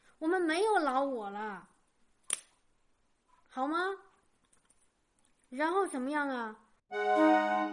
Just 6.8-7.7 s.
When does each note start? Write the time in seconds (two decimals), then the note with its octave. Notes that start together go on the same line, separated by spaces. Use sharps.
6.92 G#3 F#5
7.16 D#4